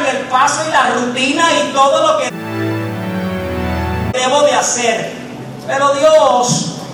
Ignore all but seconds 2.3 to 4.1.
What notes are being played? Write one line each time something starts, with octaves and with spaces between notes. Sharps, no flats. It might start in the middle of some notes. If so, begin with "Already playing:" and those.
Already playing: A2 E3 G3 A5
G2 F#3
G5
E2 B2 F#3
A5
A2 G3